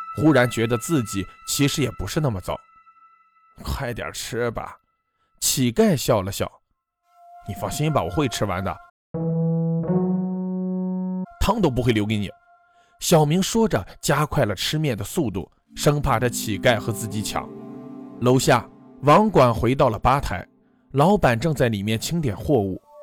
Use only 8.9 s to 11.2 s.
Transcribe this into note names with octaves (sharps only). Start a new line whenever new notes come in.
E3
E3
F#3